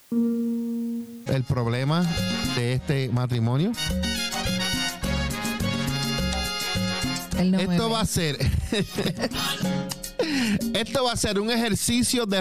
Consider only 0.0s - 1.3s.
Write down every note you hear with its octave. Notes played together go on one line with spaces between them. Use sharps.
A#3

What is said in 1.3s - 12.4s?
el problema de este matrimonio? No Esto va a ser. Esto va a ser un ejercicio de